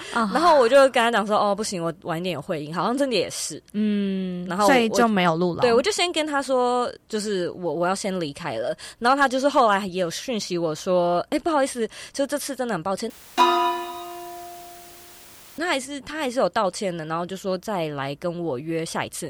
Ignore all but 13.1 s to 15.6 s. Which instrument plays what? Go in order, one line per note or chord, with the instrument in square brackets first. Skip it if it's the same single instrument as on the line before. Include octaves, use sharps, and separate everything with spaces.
[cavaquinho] F4 B5 D#6